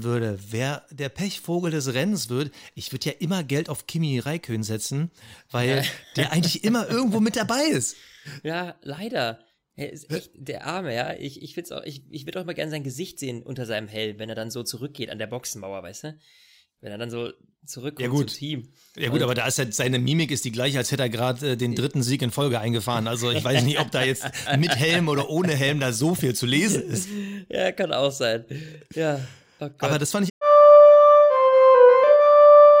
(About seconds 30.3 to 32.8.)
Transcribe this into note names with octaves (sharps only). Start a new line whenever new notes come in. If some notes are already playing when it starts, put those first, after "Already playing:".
D5
C5
C5
B4
C5
D5
D5